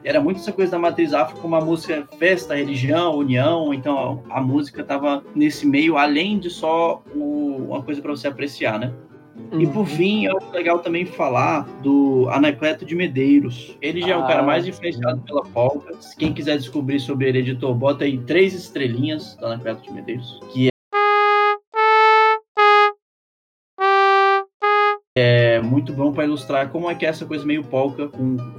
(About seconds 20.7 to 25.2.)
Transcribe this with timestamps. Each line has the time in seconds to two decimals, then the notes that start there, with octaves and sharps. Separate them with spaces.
20.94 G#4
21.76 A4
22.58 G#4
23.81 G4
24.63 G#4